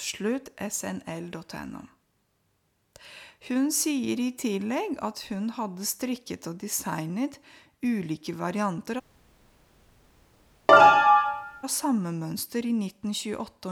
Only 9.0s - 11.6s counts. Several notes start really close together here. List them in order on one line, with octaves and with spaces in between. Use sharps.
D5 F6 A5 G#5